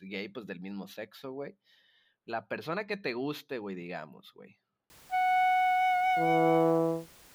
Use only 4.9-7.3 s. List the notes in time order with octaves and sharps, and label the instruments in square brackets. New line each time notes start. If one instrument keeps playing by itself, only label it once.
[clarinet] F#5
[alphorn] E3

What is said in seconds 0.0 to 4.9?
gay, pues del mismo sexo, güey. La persona que te guste, güey, digamos, güey.